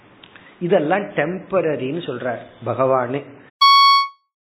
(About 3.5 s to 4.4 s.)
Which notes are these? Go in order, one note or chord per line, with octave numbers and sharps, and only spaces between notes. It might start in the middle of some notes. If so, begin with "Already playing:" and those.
C#6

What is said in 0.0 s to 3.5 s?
இதெல்லாம் டெம்பரரின்னு சொல்றார் பகவானு.